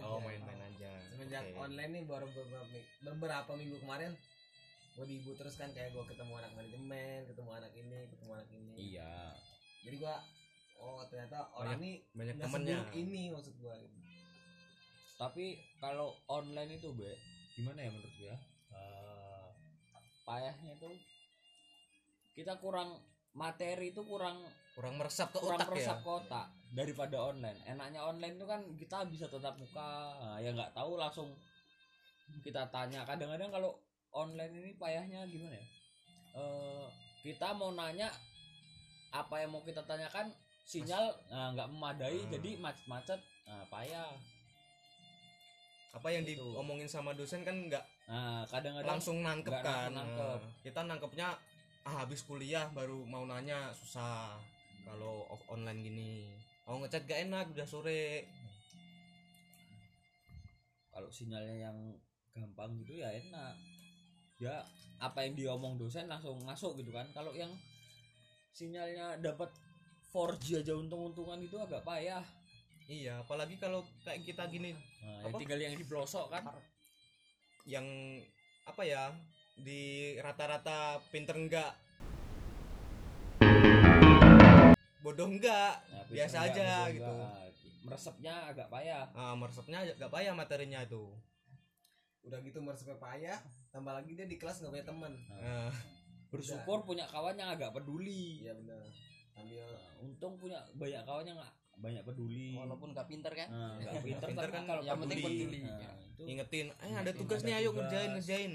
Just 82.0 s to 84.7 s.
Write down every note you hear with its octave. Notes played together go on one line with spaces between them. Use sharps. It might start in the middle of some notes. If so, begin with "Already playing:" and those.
G#2
G#2
E2
D#3
A1
F2
E2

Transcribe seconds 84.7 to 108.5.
bodoh enggak Nah, biasa enggak, aja enggak, gitu. enggak. meresapnya agak payah. Ah meresapnya agak payah materinya itu. Udah gitu meresepnya payah tambah lagi dia di kelas nggak punya teman. Ah, bersyukur punya kawan yang agak peduli. Iya benar. Sambil Nah, untung punya banyak kawan yang nggak banyak peduli. Walaupun gak pinter kan? Nah, nggak pinter, Pinter tapi kan kalau yang penting peduli. Nah, itu ngingetin eh ada Ngingetin, tugas ada nih ayo tugas. ngerjain ngerjain.